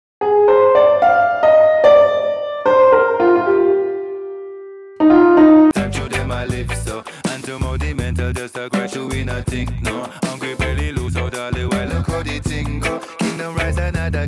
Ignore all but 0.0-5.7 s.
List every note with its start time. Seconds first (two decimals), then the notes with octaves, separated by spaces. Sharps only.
0.21 G#4
0.48 C5
0.75 D5
1.02 F5
1.43 D#5
1.84 D5
2.66 C5
2.92 A#4
3.20 F4
3.36 F4
3.46 G4
5.00 D#4
5.10 F4
5.37 D#4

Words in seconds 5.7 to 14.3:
time show them a live so. And to the mental just a crash we nothing no. Hungry belly lose out all the while look how the thing go. Kingdom rise another